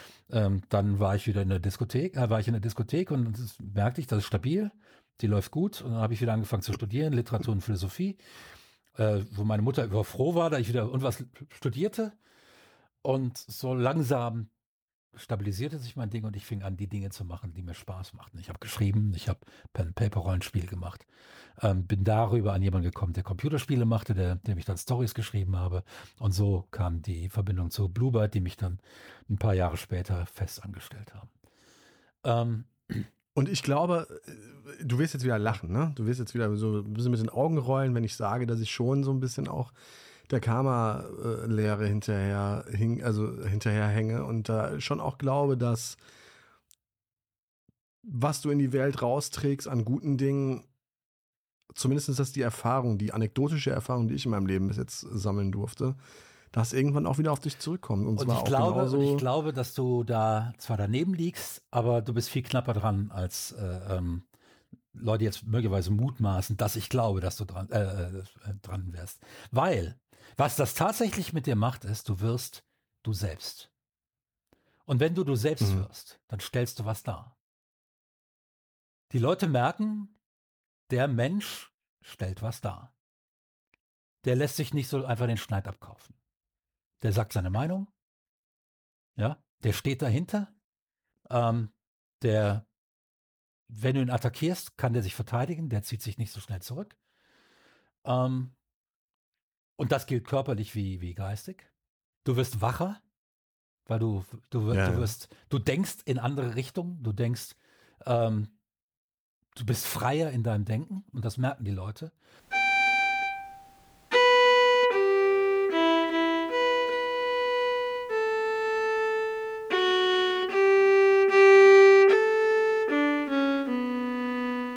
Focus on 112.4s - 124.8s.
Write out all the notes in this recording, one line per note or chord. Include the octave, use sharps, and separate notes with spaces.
G5
B4
G4
E4
E4
B4
B4
A4
F#4
G4
G4
A4
D4
C#4
B3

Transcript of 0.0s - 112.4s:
ähm, dann war ich wieder in der Diskothek, äh, war ich in der Diskothek und das merkte ich, das ist stabil, die läuft gut. Und dann habe ich wieder angefangen zu studieren, Literatur und Philosophie, äh, wo meine Mutter über froh war, da ich wieder irgendwas studierte. Und so langsam stabilisierte sich mein Ding und ich fing an, die Dinge zu machen, die mir Spaß machten. Ich habe geschrieben, ich habe Pen-Paper-Rollenspiel gemacht, ähm, bin darüber an jemanden gekommen, der Computerspiele machte, der, dem ich dann Stories geschrieben habe. Und so kam die Verbindung zu Bluebird, die mich dann ein paar Jahre später fest angestellt haben. Ähm, und ich glaube, äh, du wirst jetzt wieder lachen, ne? Du wirst jetzt wieder so ein bisschen mit den Augen rollen, wenn ich sage, dass ich schon so ein bisschen auch der Karma-Lehre hinterher hing, also hinterher hänge und da schon auch glaube, dass was du in die Welt rausträgst an guten Dingen, zumindest ist das die Erfahrung, die anekdotische Erfahrung, die ich in meinem Leben bis jetzt sammeln durfte, dass irgendwann auch wieder auf dich zurückkommt. Und, und zwar ich, auch glaube, genauso ich glaube, dass du da zwar daneben liegst, aber du bist viel knapper dran als äh, ähm, Leute jetzt möglicherweise mutmaßen, dass ich glaube, dass du dran, äh, äh, dran wärst. Weil, was das tatsächlich mit dir macht, ist, du wirst du selbst. Und wenn du du selbst mhm. wirst, dann stellst du was dar. Die Leute merken, der Mensch stellt was dar. Der lässt sich nicht so einfach den Schneid abkaufen. Der sagt seine Meinung. Ja, der steht dahinter. Ähm, der wenn du ihn attackierst, kann der sich verteidigen, der zieht sich nicht so schnell zurück. Ähm, und das gilt körperlich wie, wie geistig. Du wirst wacher, weil du, du, ja. du wirst, du denkst in andere Richtungen, du denkst, ähm, du bist freier in deinem Denken und das merken die Leute.